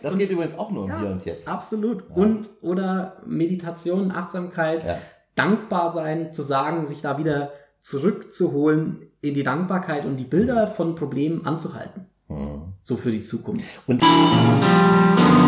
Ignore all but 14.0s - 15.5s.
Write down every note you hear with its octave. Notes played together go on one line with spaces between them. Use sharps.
E3 D4 E4 B5
A#2 C#3
F3 G3
F#2 D3 D#3 F3 B3